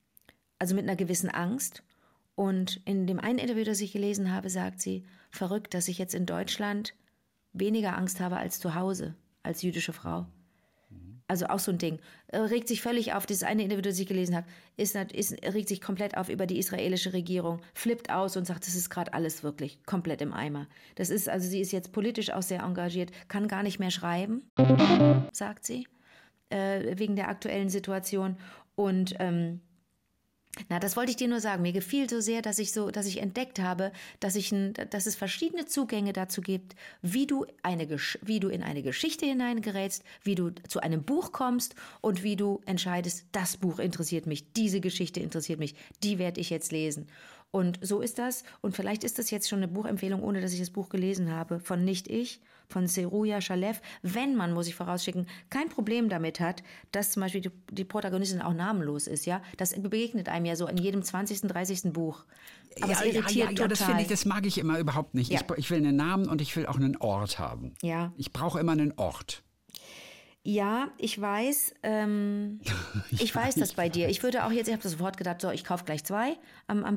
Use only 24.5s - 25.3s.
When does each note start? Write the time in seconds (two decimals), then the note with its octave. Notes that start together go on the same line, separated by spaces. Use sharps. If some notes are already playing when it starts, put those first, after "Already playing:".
24.59 C3 C4
24.69 C4
24.79 G3 B3 D4 D#4
24.90 F4
25.00 C3 D4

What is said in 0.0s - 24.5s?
also mit einer gewissen Angst. Und in dem einen Interview, das ich gelesen habe, sagt sie, verrückt, dass ich jetzt in Deutschland weniger Angst habe als zu Hause, als jüdische Frau. Also auch so ein Ding. Äh, Regt sich völlig auf. Dieses eine Interview, das ich gelesen habe, ist, ist, regt sich komplett auf über die israelische Regierung, flippt aus und sagt, das ist gerade alles wirklich komplett im Eimer. Das ist, also sie ist jetzt politisch auch sehr engagiert, kann gar nicht mehr schreiben,